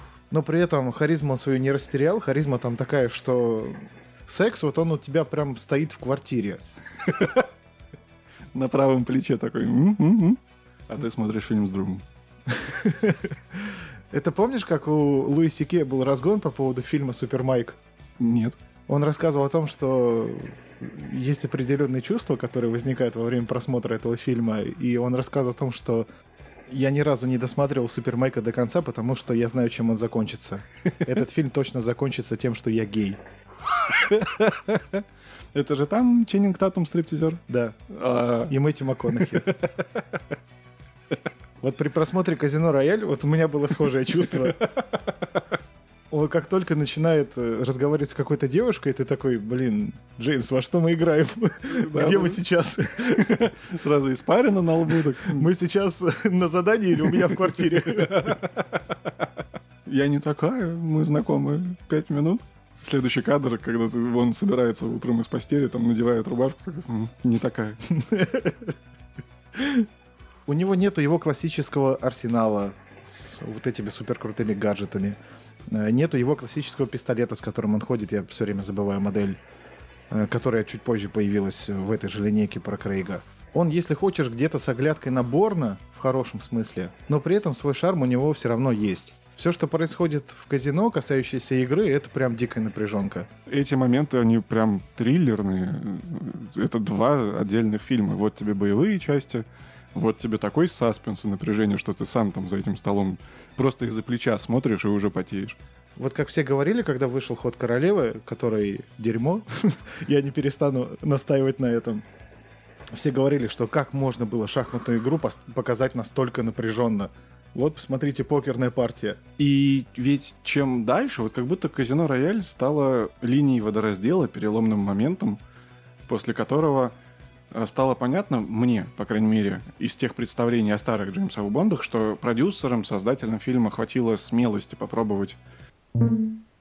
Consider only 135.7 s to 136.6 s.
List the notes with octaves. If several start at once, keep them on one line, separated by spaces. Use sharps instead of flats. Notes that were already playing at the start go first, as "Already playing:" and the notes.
A#2
A#3
A3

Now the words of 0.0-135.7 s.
Но при этом харизму он свою не растерял. Харизма там такая, что секс вот он у тебя прям стоит в квартире. На правом плече такой. А ты смотришь фильм с другом. Это помнишь, как у Луи Сике был разгон по поводу фильма «Супер Майк»? Нет. Он рассказывал о том, что есть определенные чувства, которые возникают во время просмотра этого фильма, и он рассказывал о том, что я ни разу не досматривал Супер Майка до конца, потому что я знаю, чем он закончится. Этот фильм точно закончится тем, что я гей. Это же там Ченнинг Татум стриптизер? Да, А, и Мэтью МакКонахи. Вот при просмотре «Казино Рояль» вот у меня было схожее чувство. Он как только начинает э, разговаривать с какой-то девушкой, ты такой, блин, Джеймс, во что мы играем? Где мы сейчас? сразу испарено на лбу. Мы сейчас на задании или у меня в квартире? Я не такая, мы знакомы пять минут. Следующий кадр, когда он собирается утром из постели, там надевает рубашку, такой, «М, не такая. У него нету его классического арсенала с вот этими суперкрутыми гаджетами. Э, Нету его классического пистолета, с которым он ходит, я все время забываю модель, э, которая чуть позже появилась в этой же линейке про Крейга. Он, если хочешь, где-то с оглядкой на Борна, в хорошем смысле, но при этом свой шарм у него все равно есть. Все, что происходит в казино, касающееся игры, это прям дикая напряженка. Эти моменты, они прям триллерные. Это два отдельных фильма. Вот тебе боевые части, вот тебе такой саспенс и напряжение, что ты сам там за этим столом просто из-за плеча смотришь и уже потеешь. Вот как все говорили, когда вышел ход королевы, который дерьмо, я не перестану настаивать на этом. Все говорили, что как можно было шахматную игру показать настолько напряженно. Вот, посмотрите, покерная партия. И ведь чем дальше, вот как будто казино Рояль стало линией водораздела, переломным моментом, после которого э, стало понятно мне, по крайней мере, из тех представлений о старых Джеймсовых Бондах, что продюсерам, создателям фильма хватило смелости попробовать